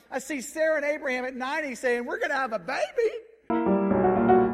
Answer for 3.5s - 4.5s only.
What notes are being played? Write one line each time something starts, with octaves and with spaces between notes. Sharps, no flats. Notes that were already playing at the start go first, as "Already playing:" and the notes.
Already playing: A#3 E4
G3
B1
F#4
A#2 F4
F#4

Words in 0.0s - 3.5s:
I see Sarah and Abraham at 90 saying, we're going to have a baby.